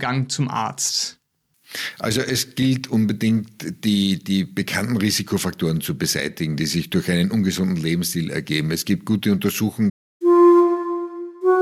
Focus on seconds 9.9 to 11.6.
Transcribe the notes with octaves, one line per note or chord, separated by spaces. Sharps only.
F4
F#4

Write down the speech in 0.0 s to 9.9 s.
Gang zum Arzt? Also es gilt unbedingt, die, die bekannten Risikofaktoren zu beseitigen, die sich durch einen ungesunden Lebensstil ergeben. Es gibt gute Untersuchungen,